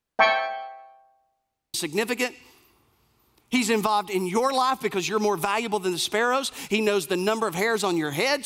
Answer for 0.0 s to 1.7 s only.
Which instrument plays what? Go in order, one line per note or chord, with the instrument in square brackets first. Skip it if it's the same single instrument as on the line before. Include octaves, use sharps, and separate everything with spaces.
[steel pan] E5 G5 A5 C#6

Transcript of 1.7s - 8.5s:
significant He's involved in your life because you're more valuable than the sparrows. He knows the number of hairs on your head.